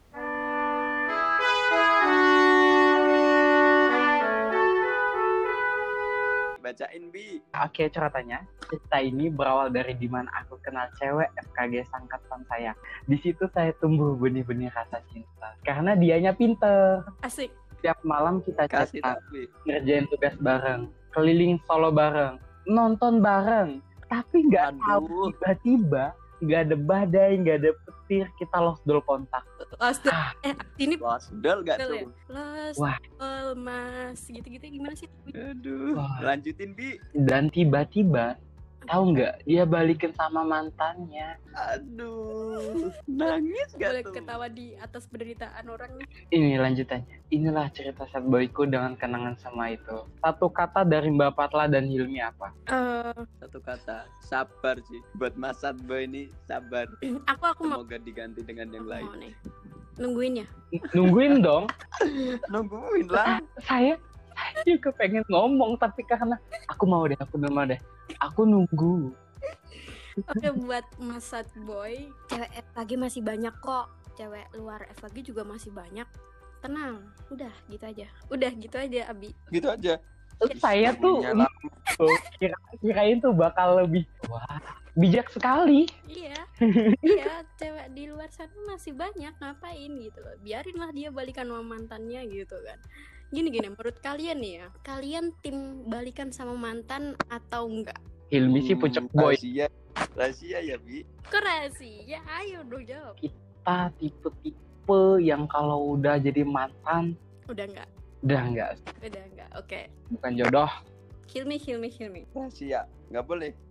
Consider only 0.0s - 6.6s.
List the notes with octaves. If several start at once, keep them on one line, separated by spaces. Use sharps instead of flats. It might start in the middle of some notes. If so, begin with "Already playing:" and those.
B3 D4
E4 G#4
G#4 B4
E4 G#4
D4 F#4
D4 F#4
B3 D4
A3 C#4
F#4 A4
G#4 B4
F#4 A4
G#4 B4
G#4 B4